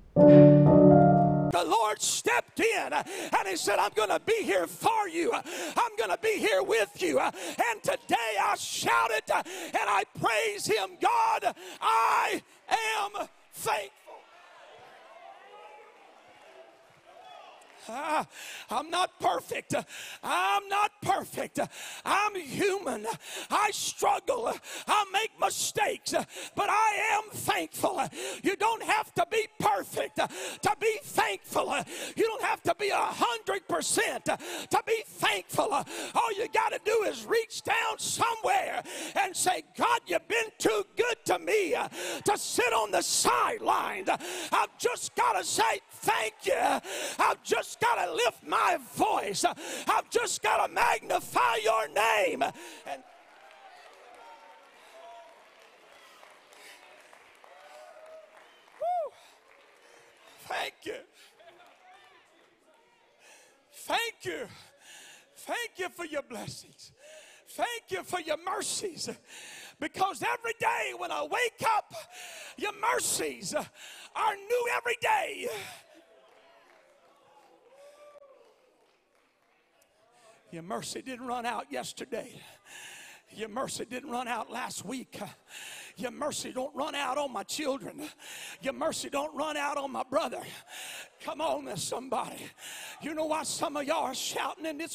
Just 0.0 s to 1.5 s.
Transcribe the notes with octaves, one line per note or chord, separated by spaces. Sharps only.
D3 F#3 D4 D5
D3 F#3 D4 D#5
F5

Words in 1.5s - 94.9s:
the Lord stepped in and he said, I'm going to be here for you. I'm going to be here with you. And today I shouted and I praise him. God, I am thankful. Ah, I'm not perfect. I'm not perfect. I'm human. I struggle. I make mistakes, but I am thankful. You don't have to be perfect to be thankful. You don't have to be a hundred percent to be thankful. All you got to do is reach down somewhere and say, God, you've been too good to me to sit on the sidelines. I've just got to say thank you. I've just got to lift my voice. I've just got to magnify your name. And. Thank you. Thank you. Thank you for your blessings. Thank you for your mercies. Because every day when I wake up, your mercies are new every day. Your mercy didn't run out yesterday. Your mercy didn't run out last week. Your mercy don't run out on my children. Your mercy don't run out on my brother. Come on, there's somebody. You know why some of y'all are shouting in this